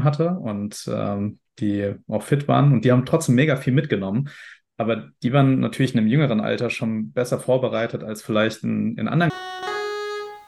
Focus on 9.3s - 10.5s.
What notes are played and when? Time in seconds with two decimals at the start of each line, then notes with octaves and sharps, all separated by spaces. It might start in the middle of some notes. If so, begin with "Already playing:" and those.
Already playing: F#4
9.62 F#4
9.67 G#4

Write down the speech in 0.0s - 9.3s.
hatte und ähm, die auch fit waren und die haben trotzdem mega viel mitgenommen. Aber die waren natürlich in einem jüngeren Alter schon besser vorbereitet als vielleicht in, in anderen